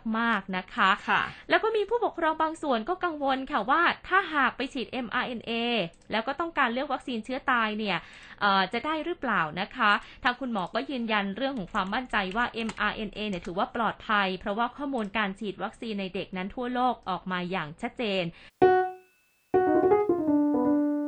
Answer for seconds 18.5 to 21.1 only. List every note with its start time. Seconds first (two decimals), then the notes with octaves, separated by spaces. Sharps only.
18.62 F#4
19.54 F#4
19.67 D#4
19.75 F4
19.83 F#4
19.91 G#4
20.09 F4
20.18 D#4
20.27 D4
20.54 B3
20.65 D4